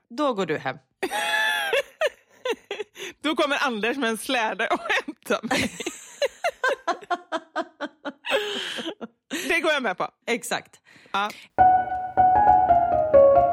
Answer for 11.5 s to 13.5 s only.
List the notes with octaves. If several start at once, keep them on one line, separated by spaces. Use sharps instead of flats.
F#5
F#5
G#5
F#5
F5
D#5
C#5
F5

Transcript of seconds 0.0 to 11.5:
då går du hem. Då kommer Anders med en släde och hämtar mig. det går jag med på. Exakt. Ja.